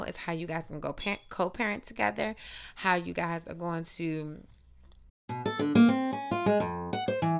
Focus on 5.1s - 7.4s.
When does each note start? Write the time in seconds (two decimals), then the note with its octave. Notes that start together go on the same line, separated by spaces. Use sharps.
5.29 B2
5.46 A4
5.59 D3
5.75 A#3
5.88 C4
6.13 C#4
6.31 F4
6.46 G#3
6.60 F2
6.93 F#5
7.08 C5
7.22 E3